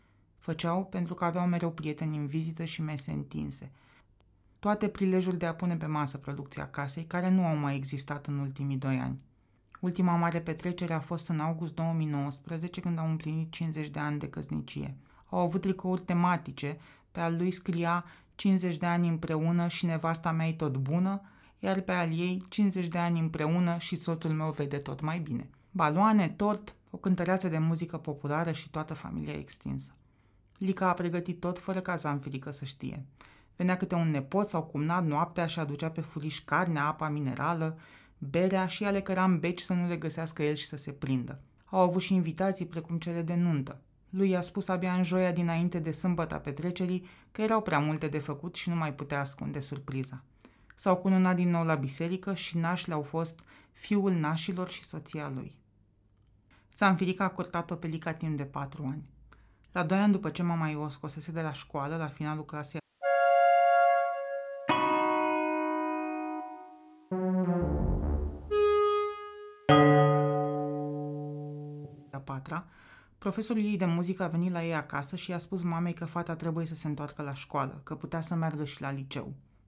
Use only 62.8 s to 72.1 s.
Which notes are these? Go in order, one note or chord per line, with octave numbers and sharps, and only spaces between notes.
C#5 F5
D#4 F#4 B5 C#6
F#3
F3
D2
F#1
D2
G#4
D3 C#5 F#5 D#6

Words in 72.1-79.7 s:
a patra, profesorul ei de muzică a venit la ei acasă și i-a spus mamei că fata trebuie să se întoarcă la școală, că putea să meargă și la liceu.